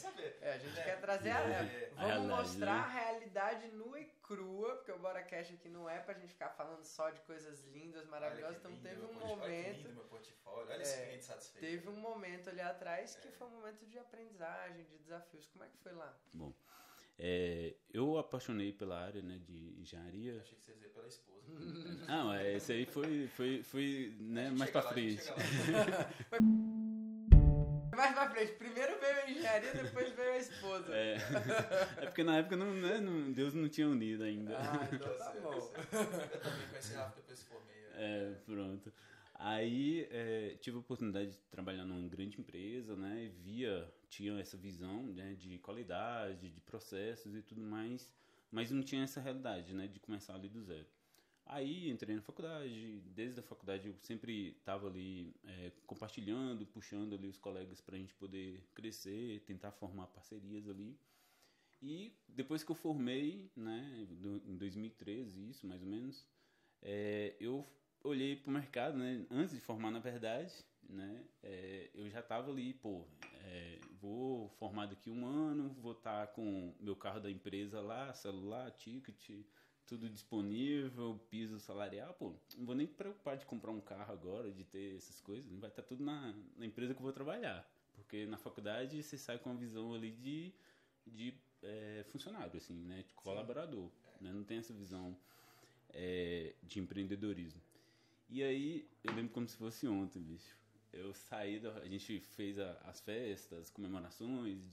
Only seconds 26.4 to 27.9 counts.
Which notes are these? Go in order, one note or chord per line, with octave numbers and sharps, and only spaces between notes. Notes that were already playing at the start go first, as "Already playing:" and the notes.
Already playing: A3
D3